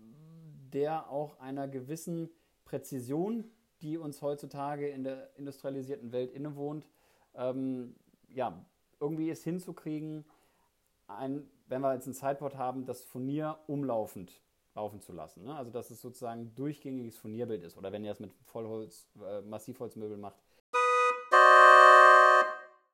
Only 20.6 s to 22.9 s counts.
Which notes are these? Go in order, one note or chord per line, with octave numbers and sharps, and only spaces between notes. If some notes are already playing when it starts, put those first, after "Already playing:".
B4 D#6
F#4 C5 D5 D#5